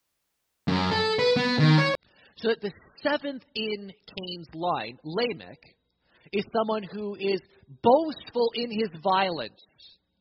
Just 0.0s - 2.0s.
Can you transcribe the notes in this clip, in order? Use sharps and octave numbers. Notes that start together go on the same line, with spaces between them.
F#2
A4
B4
B3
D#3
C#5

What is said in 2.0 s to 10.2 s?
So that the seventh in Cain's line, Lamech, is someone who is boastful in his violence.